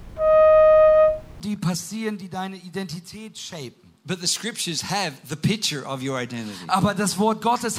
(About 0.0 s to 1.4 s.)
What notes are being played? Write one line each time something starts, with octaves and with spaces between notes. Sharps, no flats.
D#5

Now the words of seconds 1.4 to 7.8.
die passieren, die deine Identität shapen. But the scriptures have the picture of your identity. Aber das Wort Gottes